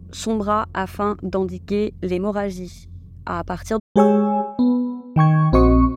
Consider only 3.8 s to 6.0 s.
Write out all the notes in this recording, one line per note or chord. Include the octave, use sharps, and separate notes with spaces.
G#3 G4 G#4 C#5 G#5 E6
B3
D#3 G5 C#6 G#6
A#1 C4 F#4 D#5 C#6